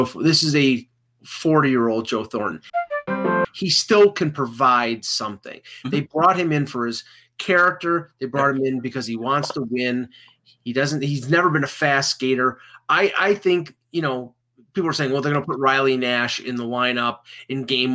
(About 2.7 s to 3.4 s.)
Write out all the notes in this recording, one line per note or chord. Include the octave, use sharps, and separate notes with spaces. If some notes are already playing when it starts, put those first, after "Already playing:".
F5
D5
G3 C4 C5
F3 A3 C5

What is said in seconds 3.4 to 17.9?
He still can provide something. Mm-hmm. They brought him in for his character. They brought him in because he wants to win. He doesn't. He's never been a fast skater. I I think you know people are saying, well, they're going to put Riley Nash in the lineup in game